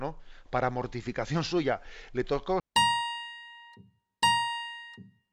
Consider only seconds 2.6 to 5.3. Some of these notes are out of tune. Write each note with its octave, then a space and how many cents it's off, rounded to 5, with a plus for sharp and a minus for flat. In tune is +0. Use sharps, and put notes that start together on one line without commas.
A#5 +15
A#5 +10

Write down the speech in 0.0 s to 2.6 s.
¿no? Para mortificación suya, le tocó